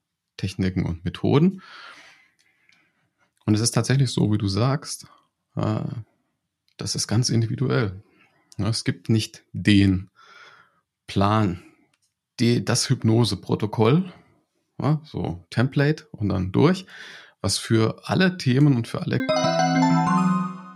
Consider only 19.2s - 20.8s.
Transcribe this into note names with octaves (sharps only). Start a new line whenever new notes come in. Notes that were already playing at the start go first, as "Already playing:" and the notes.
Already playing: C4
E3 D#5
F#5
E3 E5
C4 F#5
C4
A5
E3
F#3 C6
D#6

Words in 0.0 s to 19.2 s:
Techniken und Methoden. Und es ist tatsächlich so, wie du sagst, äh, das ist ganz individuell. Es gibt nicht den Plan, die, das Hypnose-Protokoll, so Template und dann durch, was für alle Themen und für alle